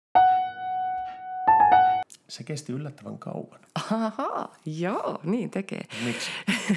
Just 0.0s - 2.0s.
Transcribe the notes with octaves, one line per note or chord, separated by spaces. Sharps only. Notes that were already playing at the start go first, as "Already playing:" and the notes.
F#5
A5
G#5
F#5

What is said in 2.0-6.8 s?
se kesti yllättävän kauan. Ahaa, joo, niin tekee. Miksi?